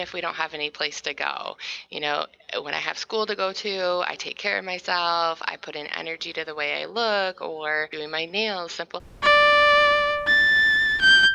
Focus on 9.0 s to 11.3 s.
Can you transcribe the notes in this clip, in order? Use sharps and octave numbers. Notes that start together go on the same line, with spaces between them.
D5
A6
G6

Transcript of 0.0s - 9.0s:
if we don't have any place to go. You know, when I have school to go to, I take care of myself. I put in energy to the way I look or doing my nails, simple